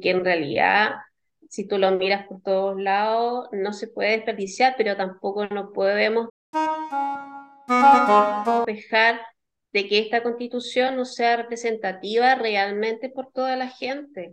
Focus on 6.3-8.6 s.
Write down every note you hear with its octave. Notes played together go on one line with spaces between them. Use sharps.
D#4
C#4
B3
C#4
B3
G#3
A#3